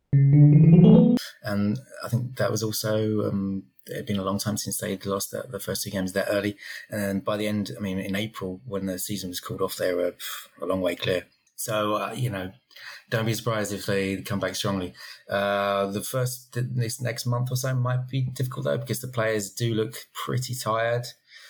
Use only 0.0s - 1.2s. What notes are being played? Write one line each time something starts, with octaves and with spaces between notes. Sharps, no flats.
C#3
D3
E3
E3
F#3
A3
B3